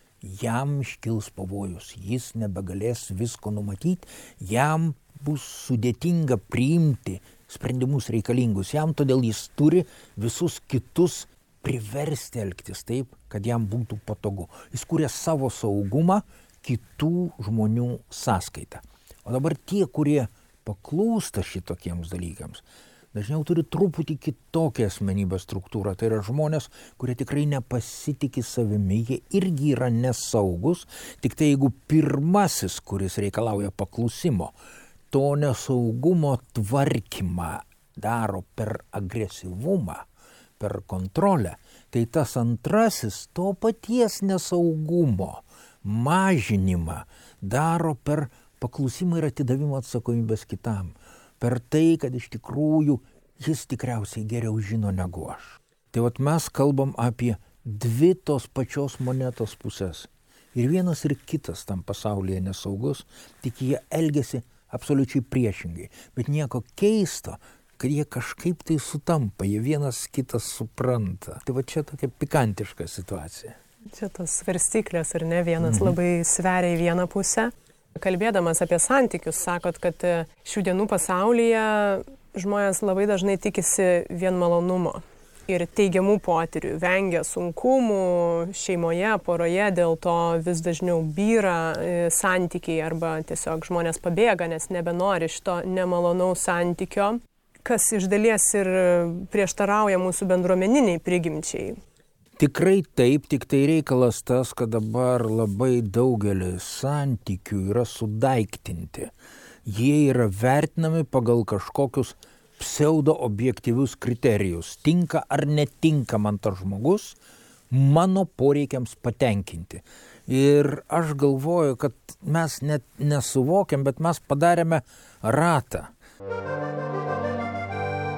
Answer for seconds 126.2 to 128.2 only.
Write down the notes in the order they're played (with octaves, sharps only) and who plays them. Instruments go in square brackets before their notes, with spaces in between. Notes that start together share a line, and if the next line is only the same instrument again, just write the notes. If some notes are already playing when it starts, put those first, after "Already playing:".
Already playing: [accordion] G2
A#4
D3 C5
D5
A#3 C5
G4
G2 C5
D5
G2 F5
F5
D3 G5
A#3